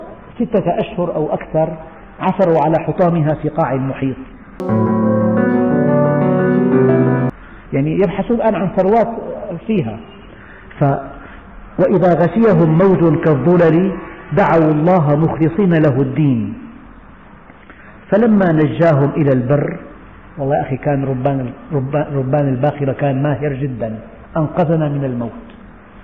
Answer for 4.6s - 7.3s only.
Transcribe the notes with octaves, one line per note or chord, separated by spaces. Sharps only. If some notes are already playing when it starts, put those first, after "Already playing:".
Already playing: F#3 C4
A2
A2
C4
F#3
B3
F#3
D3
D4
B3
F#3
B3
G3
C3
E4
B3